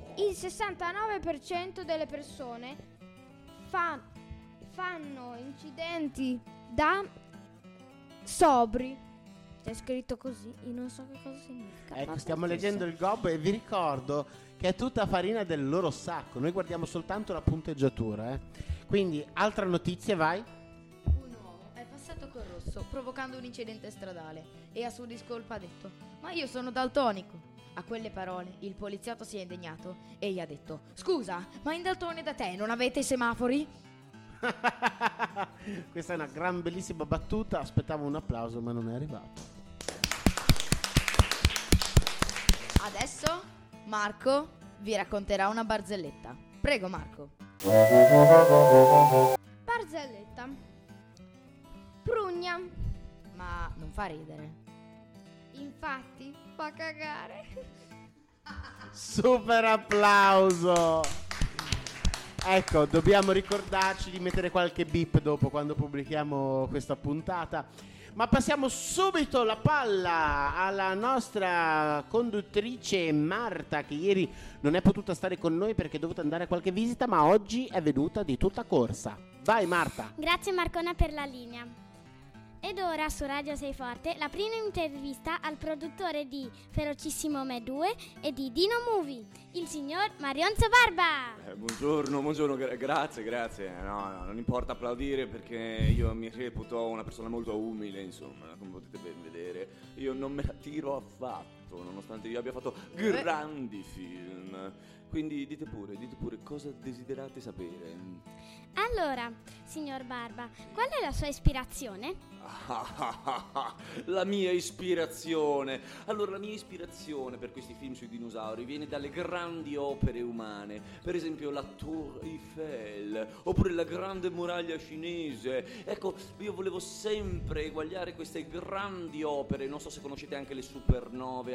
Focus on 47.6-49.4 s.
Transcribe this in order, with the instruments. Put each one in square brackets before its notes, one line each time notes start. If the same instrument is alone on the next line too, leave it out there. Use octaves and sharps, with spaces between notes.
[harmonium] G2
[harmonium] A2 [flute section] E5
[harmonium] B2
[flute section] C5
[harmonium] D3
[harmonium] E3 [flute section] C5
[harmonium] D3
[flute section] A5
[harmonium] C3
[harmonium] D3 [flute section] G5
[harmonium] C3
[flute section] C5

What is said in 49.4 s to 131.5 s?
Barzelletta. Prugna. Ma non fa ridere. Infatti, fa cagare. Super applauso. Ecco, dobbiamo ricordarci di mettere qualche beep dopo quando pubblichiamo questa puntata. Ma passiamo subito la palla alla nostra conduttrice Marta, che ieri non è potuta stare con noi perché è dovuta andare a qualche visita, ma oggi è venuta di tutta corsa. Vai Marta. Grazie Marcona per la linea. Ed ora su Radio Sei Forte la prima intervista al produttore di Ferocissimo Me 2 e di Dino Movie, il signor Marionzo Barba. Eh, buongiorno, buongiorno, gra- grazie, grazie. No, no, non importa applaudire perché io mi reputo una persona molto umile, insomma, come potete ben vedere. Io non me la tiro affatto, nonostante io abbia fatto grandi film. Quindi dite pure, dite pure cosa desiderate sapere. Allora, signor Barba, qual è la sua ispirazione? la mia ispirazione. Allora, la mia ispirazione per questi film sui dinosauri viene dalle grandi opere umane. Per esempio, la Tour Eiffel, oppure la grande muraglia cinese. Ecco, io volevo sempre eguagliare queste grandi opere. Non so se conoscete anche le supernove